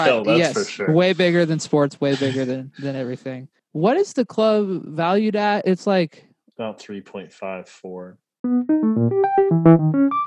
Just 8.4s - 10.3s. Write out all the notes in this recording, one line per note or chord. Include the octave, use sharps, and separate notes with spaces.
B3
D#4
A3
A#2
G4
G5
G4
E3
E3
D#3
C#4
D6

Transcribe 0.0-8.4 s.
right. that's yes. for sure. Way bigger than sports, way bigger than than everything. What is the club valued at? It's like About three point five four.